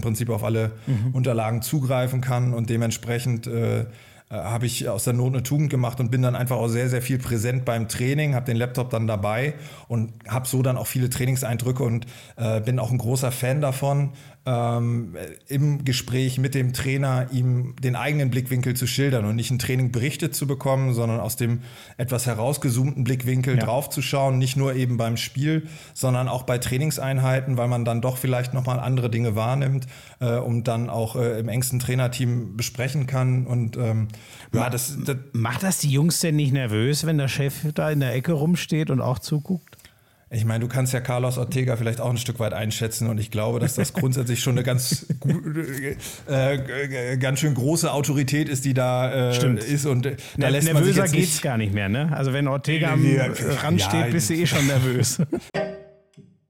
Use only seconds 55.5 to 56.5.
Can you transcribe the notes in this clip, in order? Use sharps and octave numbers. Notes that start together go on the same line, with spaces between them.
D#2 E3 D5 D#5 G5